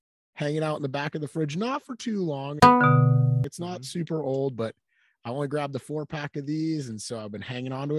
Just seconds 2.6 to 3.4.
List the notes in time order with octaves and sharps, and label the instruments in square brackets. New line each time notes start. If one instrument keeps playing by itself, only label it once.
[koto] B3
[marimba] B2 D3